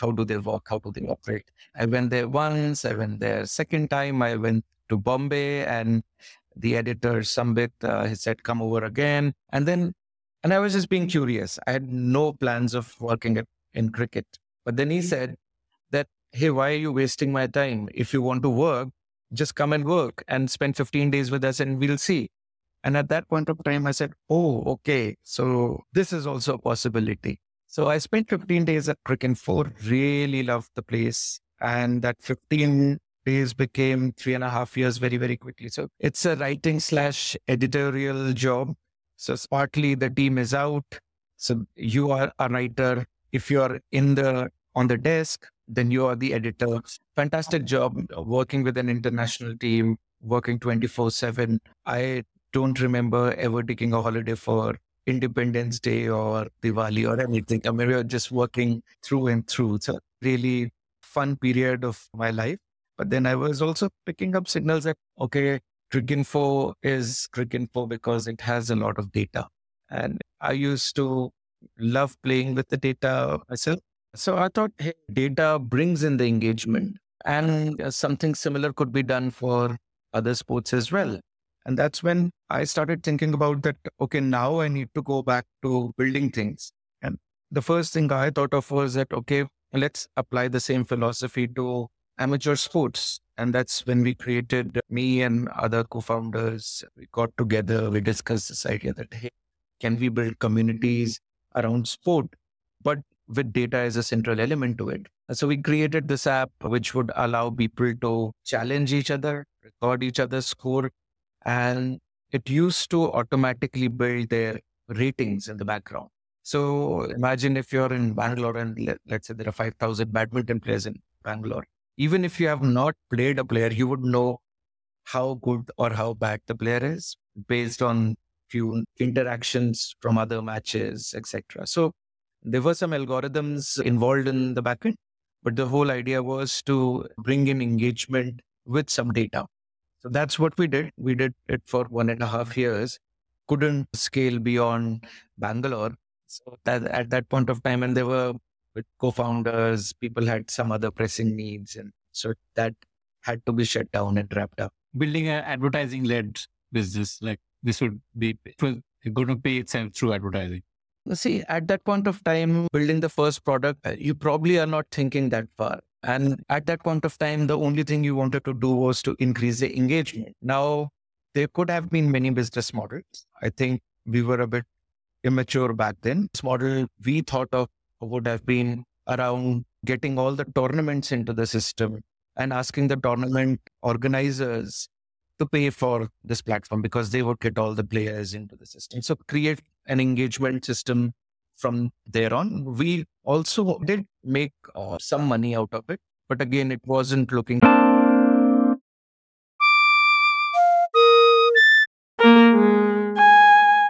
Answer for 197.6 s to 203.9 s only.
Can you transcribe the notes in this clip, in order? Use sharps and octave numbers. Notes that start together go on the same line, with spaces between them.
A#3 C4 D4 A5
D6
F5
A#4 D#6
A6
A#3 A#4
G#3
G#5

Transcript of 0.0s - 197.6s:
How do they work? How do they operate? I went there once. I went there second time. I went to Bombay and the editor Sambit, uh, he said, come over again. And then, and I was just being curious. I had no plans of working at, in cricket. But then he said that, Hey, why are you wasting my time? If you want to work, just come and work and spend 15 days with us and we'll see. And at that point of time, I said, Oh, okay. So this is also a possibility. So I spent 15 days at Cricinfo, really loved the place. And that 15 days became three and a half years very, very quickly. So it's a writing slash editorial job. So partly the team is out. So you are a writer. If you're in the, on the desk, then you are the editor. Fantastic job working with an international team, working 24 7. I don't remember ever taking a holiday for Independence Day or Diwali or anything. I mean, we were just working through and through. It's a really fun period of my life. But then I was also picking up signals that, okay, Cricinfo is Cricinfo because it has a lot of data. And I used to love playing with the data myself. So I thought, hey, data brings in the engagement and something similar could be done for other sports as well. And that's when I started thinking about that. Okay, now I need to go back to building things. And the first thing I thought of was that, okay, let's apply the same philosophy to amateur sports. And that's when we created me and other co-founders. We got together. We discussed this idea that, hey, can we build communities around sport? But with data as a central element to it. So we created this app which would allow people to challenge each other, record each other's score, and it used to automatically build their ratings in the background. So imagine if you're in Bangalore and let, us say there are 5,000 badminton players in Bangalore. Even if you have not played a player, you would know how good or how bad the player is based on few interactions from other matches, etc. So there were some algorithms involved in the backend, but the whole idea was to bring in engagement with some data. So that's what we did. We did it for one and a half mm-hmm. years. Couldn't scale beyond Bangalore. So that at that point of time, and there were co-founders, people had some other pressing needs, and so that had to be shut down and wrapped up. Building an advertising-led business like this would be going to pay itself through advertising. See, at that point of time, building the first product, you probably are not thinking that far. And at that point of time, the only thing you wanted to do was to increase the engagement. Now, there could have been many business models. I think we were a bit immature back then. This model we thought of would have been around getting all the tournaments into the system and asking the tournament organizers to pay for this platform because they would get all the players into the system. So create an engagement system from there on. We also did make uh, some money out of it, but again, it wasn't looking